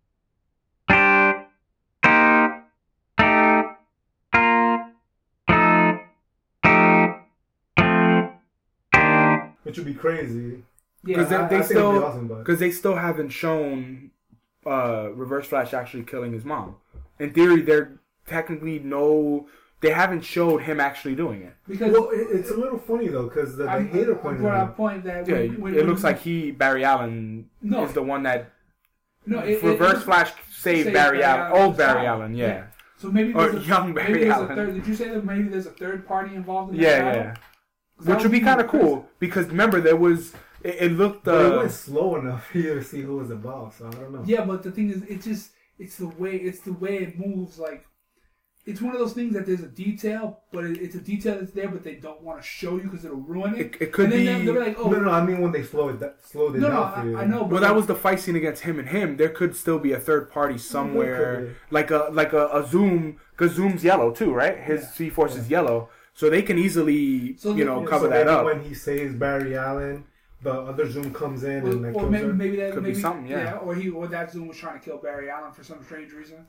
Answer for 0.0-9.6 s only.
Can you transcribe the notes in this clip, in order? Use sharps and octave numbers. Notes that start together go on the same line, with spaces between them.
G3 D4 G4 C5
A#3 D#4 G4 C5
A3 D#4 G4
A#3 F4 A#4
F3 A3 D#4 A4
F3 A3 D#4 G4
F3 A3 C4
D#3 A#3 D4 G4 C5